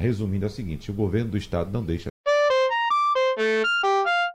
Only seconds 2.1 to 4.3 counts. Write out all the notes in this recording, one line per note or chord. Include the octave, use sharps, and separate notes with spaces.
D5
C5
A#5
D6
C5
A3
F6
G4
F5